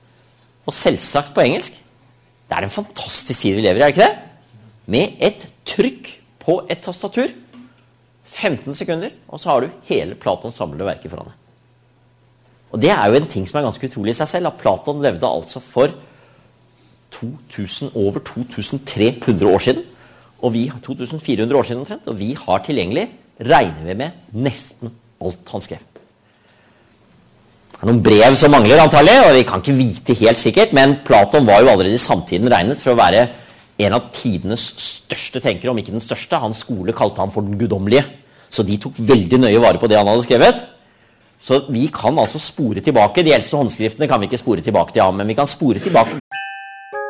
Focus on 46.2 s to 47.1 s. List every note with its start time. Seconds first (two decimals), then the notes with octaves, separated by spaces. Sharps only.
46.31 G5 G6 A6 D#7 E7 F#7
46.92 G#4 C#5 G#5 D#6 G#6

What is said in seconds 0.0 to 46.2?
Og selvsagt på engelsk. Det er en fantastisk side vi lever i, er det ikke det? Med et trykk på et tastatur. 15 sekunder, og så har du hele Platons samlede verker foran deg. Og Det er jo en ting som er ganske utrolig i seg selv. at Platon levde altså for 2000, over 2300 år siden. Og vi har 2400 år siden omtrent, og vi har tilgjengelig, regner vi med, nesten alt han skrev. Det er noen brev som mangler, antagelig, og vi kan ikke vite helt sikkert, men Platon var jo allerede i samtiden regnet for å være en av tidenes største tenkere, om ikke den største. Hans skole kalte han for den guddommelige. Så de tok veldig nøye vare på det han hadde skrevet. Så vi kan altså spore tilbake. De eldste håndskriftene kan vi ikke spore tilbake til ham, men vi kan spore tilbake